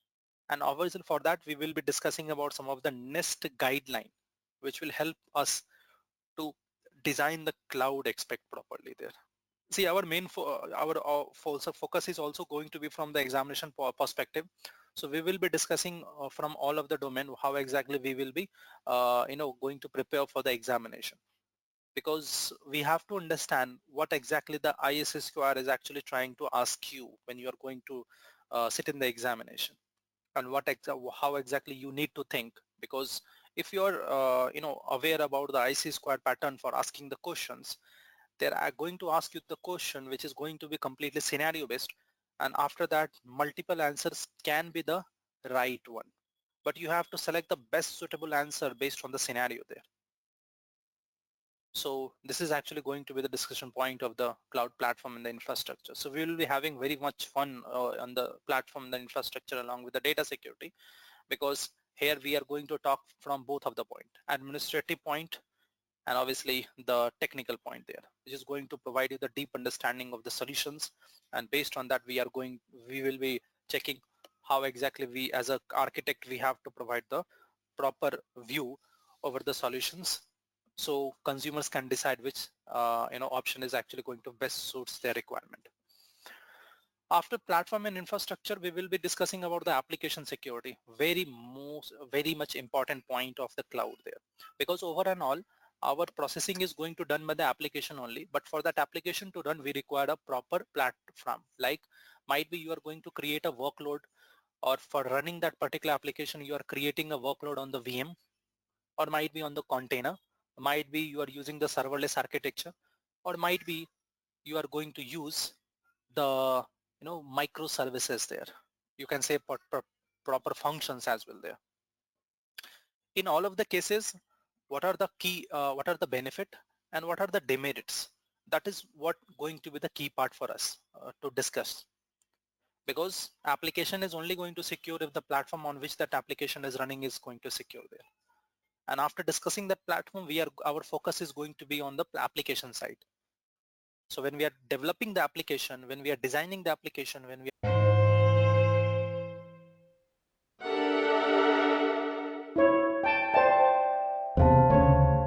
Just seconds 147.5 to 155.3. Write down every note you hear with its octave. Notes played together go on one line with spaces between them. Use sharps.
G#2 E3 C5
D4 G4 A4 A#4 E5 F#5
E4 C#5
G5 A5
C5 D5 E5 G5 A5
E2 C3 C5 F5 A5
D2 C#3 C#5